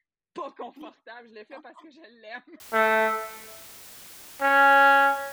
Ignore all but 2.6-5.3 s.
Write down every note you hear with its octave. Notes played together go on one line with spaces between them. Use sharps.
A3
C#4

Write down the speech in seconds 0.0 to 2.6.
pas confortable, je le fais parce que je l'aime,